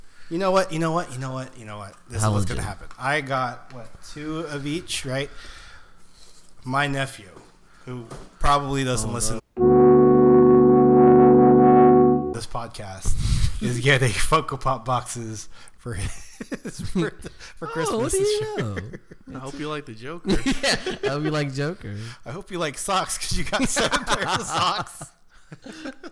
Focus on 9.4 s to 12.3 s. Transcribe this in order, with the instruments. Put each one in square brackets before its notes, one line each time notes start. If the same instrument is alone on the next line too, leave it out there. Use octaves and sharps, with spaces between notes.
[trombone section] D2 B3 F#4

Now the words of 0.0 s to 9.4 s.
You know what? You know what? You know what? You know what? This is what's gonna happen. I got what two of each, right? My nephew, who probably doesn't Oh, listen no.